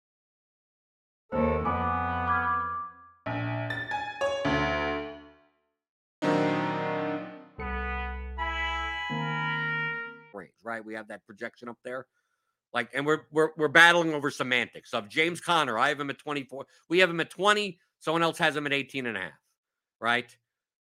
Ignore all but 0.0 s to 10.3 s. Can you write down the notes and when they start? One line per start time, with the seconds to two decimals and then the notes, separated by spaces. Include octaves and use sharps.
1.32 D#2 A4 C5
1.65 F2 B3 G#5 D6
2.28 D6 F6 G#6
3.26 A#1
3.70 A6
3.91 G#5
4.21 C#5
4.45 D2
6.22 A#2 D#3 F#3 C4 D4 D#4
7.58 C2 B3 A4 C#7
8.39 E4 G#5 B5
9.10 D#3 A#3 C4 A#4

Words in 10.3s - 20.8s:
range, right? We have that projection up there. Like, and we're we're we're battling over semantics. So James Conner, I have him at 24. We have him at 20. Someone else has him at 18 and a half, right?